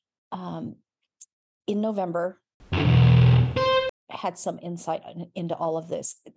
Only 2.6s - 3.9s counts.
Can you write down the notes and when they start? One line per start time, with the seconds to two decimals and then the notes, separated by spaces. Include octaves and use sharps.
2.73 F#2 D3
2.85 B1 E2
3.57 C5